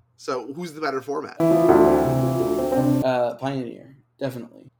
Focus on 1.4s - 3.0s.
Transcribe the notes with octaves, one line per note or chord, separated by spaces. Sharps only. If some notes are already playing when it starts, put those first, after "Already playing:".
Already playing: E3 E4
F3
D2
C4
C3
F3
D2
C4
C4
C3 D4